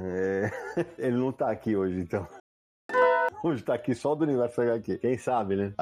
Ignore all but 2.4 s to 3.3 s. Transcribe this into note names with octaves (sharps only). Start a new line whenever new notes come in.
B4 E5 A5 A#5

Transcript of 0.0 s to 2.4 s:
É, ele não tá aqui hoje, então.